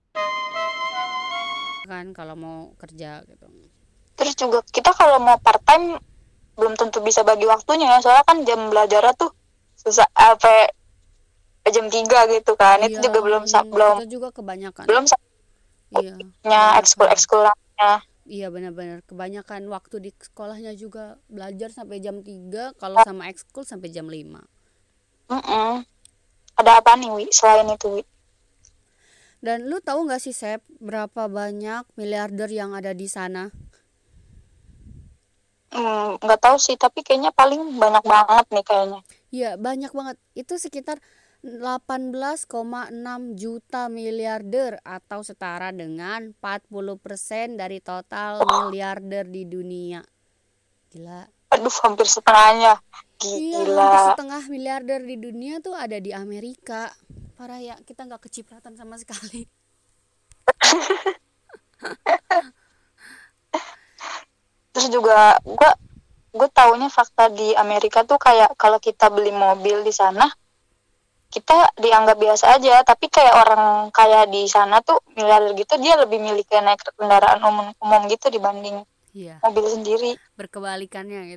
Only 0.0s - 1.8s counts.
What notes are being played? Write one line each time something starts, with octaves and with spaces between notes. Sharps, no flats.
D#5 C6
E5 C6
F#5
F5 C#6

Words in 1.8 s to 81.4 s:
kan kalau mau kerja gitu. terus juga kita kalau mau part time belum tentu bisa bagi waktunya ya. Soalnya kan jam belajar tuh susah apa jam 3 gitu kan. Itu Iya, juga belum hmm, belum kita juga kebanyakan. belum iya. nya ekskul ekskulnya Iya benar-benar. Kebanyakan waktu di sekolahnya juga belajar sampai jam 3 kalau sama ekskul sampai jam 5 ada apa nih wi selain itu wi? Dan lu tahu nggak sih Sep berapa banyak miliarder yang ada di sana? Hmm, nggak tahu sih tapi kayaknya paling banyak banget nih kayaknya Iya banyak banget itu sekitar 18,6 juta miliarder atau setara dengan 40% dari total miliarder di dunia. Gila. aduh hampir setengahnya Iya, gila setengah miliarder di dunia tuh ada di Amerika. Parah ya, kita nggak kecipratan sama sekali. terus juga gua gue taunya fakta di Amerika tuh kayak kalau kita beli mobil di sana kita dianggap biasa aja tapi kayak orang kaya di sana tuh miliarder gitu dia lebih milih kayak naik kendaraan umum umum gitu dibanding Iya, mobil sendiri berkebalikannya